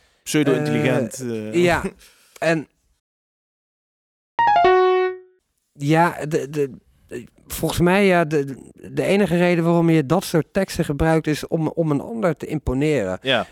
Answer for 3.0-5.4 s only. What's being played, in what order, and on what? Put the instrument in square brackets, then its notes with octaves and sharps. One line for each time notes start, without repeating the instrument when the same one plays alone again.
[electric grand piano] A#5
G#5
F5
F#4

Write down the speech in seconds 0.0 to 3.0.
Pseudo-intelligent. ja, en